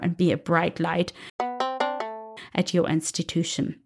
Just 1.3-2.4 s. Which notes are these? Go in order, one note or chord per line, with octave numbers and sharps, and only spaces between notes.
B3
C4
C4 D4
A3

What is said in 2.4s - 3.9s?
at your institution.